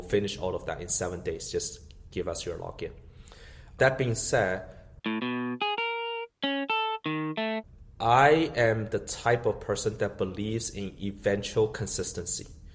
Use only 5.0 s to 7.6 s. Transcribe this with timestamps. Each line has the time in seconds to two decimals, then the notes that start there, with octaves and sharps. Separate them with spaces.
5.06 A2
5.22 B2
5.62 G#4
5.78 A#4
6.44 C#4
6.70 A4
7.06 D#3
7.37 A3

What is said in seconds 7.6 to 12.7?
I am the type of person that believes in eventual consistency.